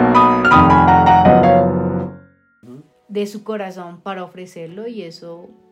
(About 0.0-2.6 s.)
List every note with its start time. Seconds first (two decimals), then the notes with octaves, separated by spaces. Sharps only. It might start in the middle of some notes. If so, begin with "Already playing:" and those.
Already playing: B1 B2 A#3
0.15 B5 D#6
0.45 F6
0.51 F1 F2 D#3 B5 D#6
0.70 G#5 B5
0.88 F#5 A#5
1.06 F#5 A#5
1.25 F#1 F#2 F3 B3 D#5 F#5
1.43 C#5 F5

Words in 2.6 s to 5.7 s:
de su corazón para ofrecerlo y eso,